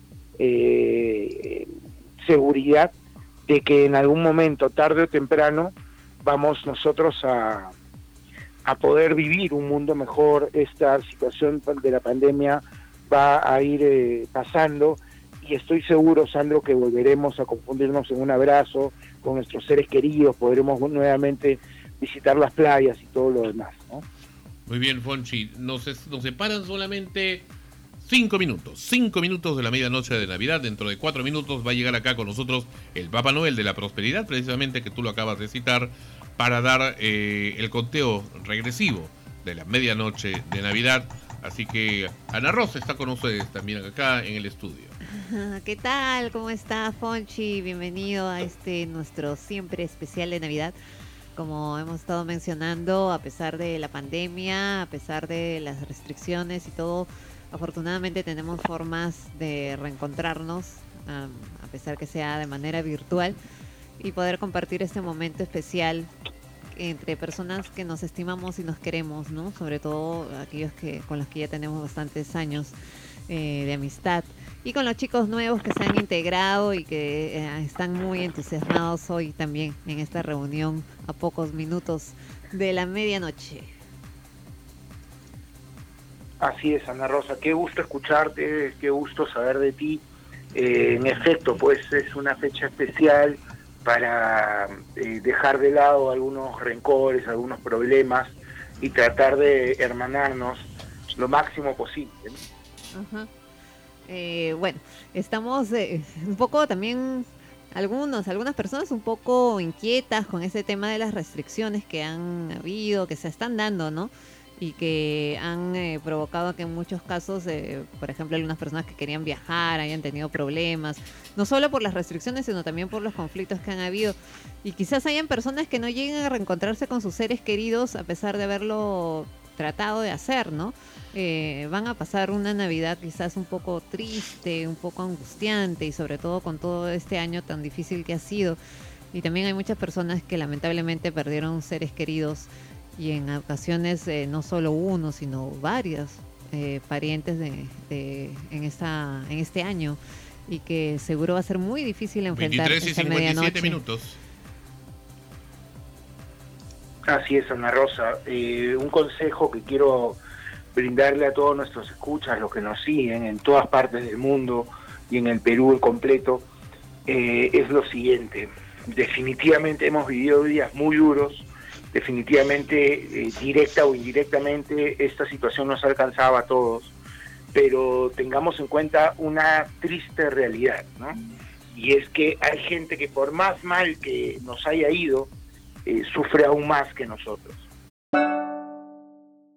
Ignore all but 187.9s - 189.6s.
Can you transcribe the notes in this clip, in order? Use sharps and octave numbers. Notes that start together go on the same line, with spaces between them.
D4 C#5 F#5 E6